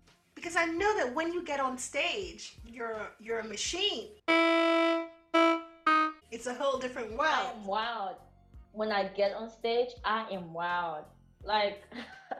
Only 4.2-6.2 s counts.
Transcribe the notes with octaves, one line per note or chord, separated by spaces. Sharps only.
E4
E4
D#4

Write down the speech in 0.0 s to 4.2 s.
Because I know that when you get on stage, you're you're a machine.